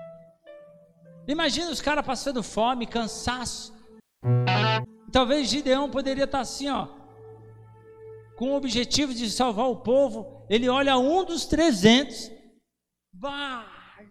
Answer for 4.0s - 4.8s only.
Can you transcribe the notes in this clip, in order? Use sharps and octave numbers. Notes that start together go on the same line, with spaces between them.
B2
F#3
G#3
A3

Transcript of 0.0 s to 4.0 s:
Imagina os caras passando fome, cansaço.